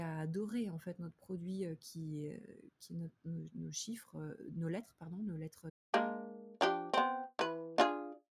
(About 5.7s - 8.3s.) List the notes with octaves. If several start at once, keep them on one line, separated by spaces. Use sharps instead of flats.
G#3 A#3 D4
F3 D4 G4
B3 C4
E3 B4
D4 F4 G#4